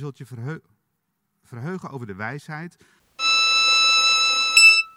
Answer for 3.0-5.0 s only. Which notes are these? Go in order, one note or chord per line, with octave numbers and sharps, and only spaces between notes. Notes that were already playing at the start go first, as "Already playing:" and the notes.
E6
E7